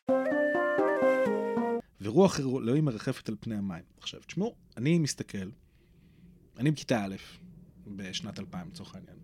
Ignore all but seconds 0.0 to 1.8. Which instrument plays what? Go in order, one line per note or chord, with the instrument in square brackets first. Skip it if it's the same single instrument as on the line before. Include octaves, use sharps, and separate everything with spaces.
[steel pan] C4 [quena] C5
[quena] D#5
[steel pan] D4 [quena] D5
[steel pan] F4
[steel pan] D#4 G4 [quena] C5
[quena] D5
C5
[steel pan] C4
[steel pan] G#3 [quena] A#4
[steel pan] A#3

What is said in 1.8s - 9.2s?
ורוח אלוהים מרחפת על פני המים. עכשיו, תשמעו, אני מסתכל, אני בכיתה א', בשנת 2000 לצורך העניין.